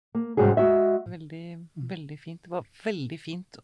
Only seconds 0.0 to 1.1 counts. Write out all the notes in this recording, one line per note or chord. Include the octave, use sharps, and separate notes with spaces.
A#3
G#2 C3 G3 C#4 F#4 G#4
G#3 F#4 E5